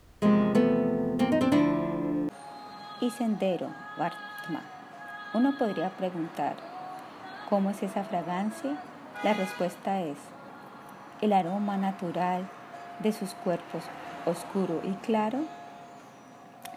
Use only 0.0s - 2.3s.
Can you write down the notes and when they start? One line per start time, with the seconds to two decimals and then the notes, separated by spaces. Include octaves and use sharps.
0.22 E2 C3 F3 G#3 A#3
0.55 A3 B3
1.19 A#3 C4
1.32 D#4
1.41 C4 D4
1.52 D2 D3 F3 D4 E4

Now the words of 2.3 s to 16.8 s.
y sendero, vartma. Uno podría preguntar, ¿cómo es esa fragancia? La respuesta es, el aroma natural de sus cuerpos oscuro y claro